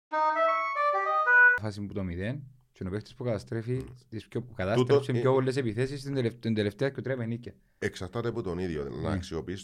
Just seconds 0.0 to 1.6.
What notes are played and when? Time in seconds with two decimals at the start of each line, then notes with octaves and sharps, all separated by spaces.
0.12 D#4
0.36 E5
0.48 C#6
0.76 D5
0.94 G4
1.06 D#5
1.26 B4